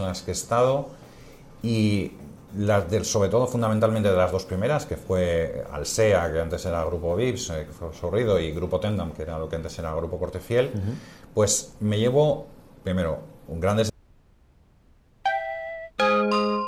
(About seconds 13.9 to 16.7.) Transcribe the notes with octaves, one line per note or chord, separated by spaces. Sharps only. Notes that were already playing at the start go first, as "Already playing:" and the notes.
E5 G5
G#3 C5 G#5 D#6
C6 D#6